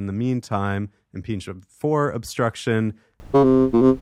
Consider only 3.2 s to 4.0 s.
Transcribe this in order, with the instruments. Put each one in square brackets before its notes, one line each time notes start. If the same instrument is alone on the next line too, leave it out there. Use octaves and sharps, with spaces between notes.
[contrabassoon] C#3
C3
A#2
C3